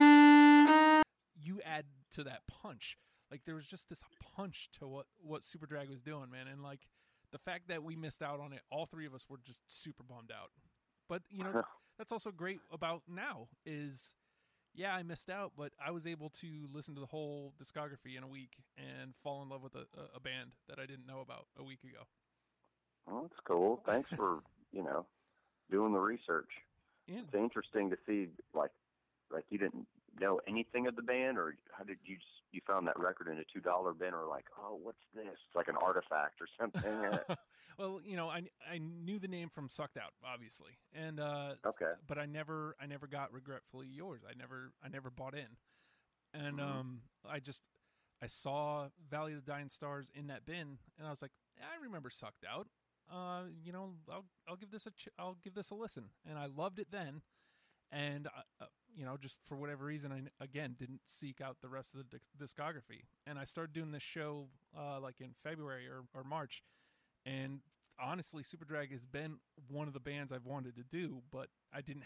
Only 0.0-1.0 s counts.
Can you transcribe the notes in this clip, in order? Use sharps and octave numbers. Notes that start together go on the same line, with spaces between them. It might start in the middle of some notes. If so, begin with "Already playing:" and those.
Already playing: D4
D#4